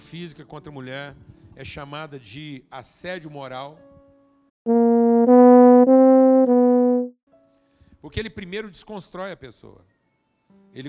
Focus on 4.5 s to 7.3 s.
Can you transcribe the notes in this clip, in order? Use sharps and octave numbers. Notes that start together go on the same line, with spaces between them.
A#3
B3
C4
B3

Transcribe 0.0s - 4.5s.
física contra a mulher é chamada de assédio moral?